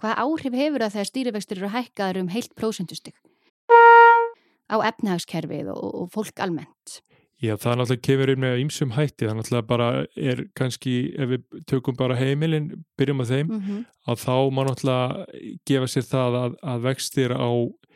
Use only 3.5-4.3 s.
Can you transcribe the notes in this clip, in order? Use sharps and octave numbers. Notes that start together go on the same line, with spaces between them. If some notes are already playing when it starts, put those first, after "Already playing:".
A#4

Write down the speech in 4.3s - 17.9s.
á efnahagskerfið og, og fólk almennt Já, það náttúrulega kemur inn með ýmsum hætti, það náttúrulega bara er kannski, ef við tökum bara heimilin, byrjum á þeim, mm -hmm. að þá má náttúrulega gefa sér það að, að vextir á,